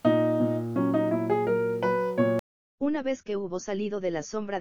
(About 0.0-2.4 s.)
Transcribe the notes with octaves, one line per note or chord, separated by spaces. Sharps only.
A#2 D#4
A#2
F#3 C#4
D#4
A#2 E4
G#4
F#3 A#4
F#3 B4
A#2 C#5